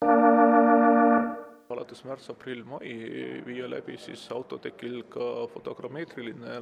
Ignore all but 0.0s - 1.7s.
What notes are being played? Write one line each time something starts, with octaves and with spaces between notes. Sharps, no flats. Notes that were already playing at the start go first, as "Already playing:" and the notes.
A#3 D4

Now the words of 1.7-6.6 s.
alates märts, aprill, mai viia läbi siis autotekil ka fotogrammeetriline